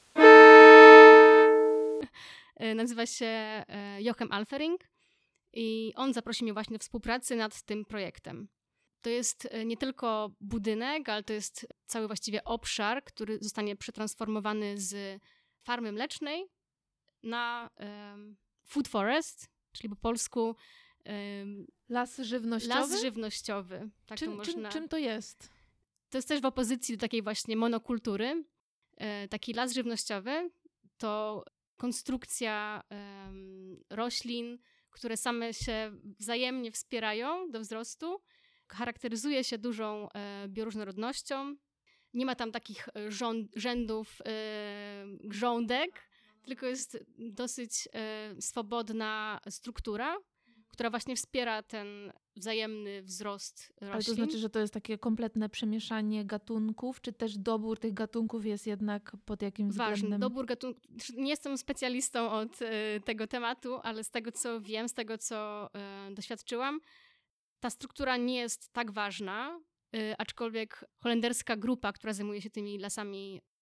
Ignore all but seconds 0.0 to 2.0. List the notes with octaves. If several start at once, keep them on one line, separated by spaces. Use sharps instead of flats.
D#4 A4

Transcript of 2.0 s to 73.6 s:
e, nazywa się e, Jochem Alfering i on zaprosił mnie właśnie do współpracy nad tym projektem. To jest e, nie tylko budynek, ale to jest cały właściwie obszar, który zostanie przetransformowany z farmy mlecznej na um, food forest, czyli po polsku um, las żywnościowy. Las żywnościowy. Tak czym, to można... czym, czym to jest? To jest też w opozycji do takiej właśnie monokultury. Taki las żywnościowy to konstrukcja roślin, które same się wzajemnie wspierają do wzrostu. Charakteryzuje się dużą e, bioróżnorodnością. Nie ma tam takich e, rząd, rzędów e, grządek, tylko jest dosyć swobodna struktura, która właśnie wspiera ten wzajemny wzrost roślin. Ale to znaczy, że to jest takie kompletne przemieszanie gatunków, czy też dobór tych gatunków jest jednak pod jakimś Ważny. względem? Dobór gatunków. Nie jestem specjalistą od y, tego tematu, ale z tego, co wiem, z tego, co y, doświadczyłam, ta struktura nie jest tak ważna, y, aczkolwiek holenderska grupa, która zajmuje się tymi lasami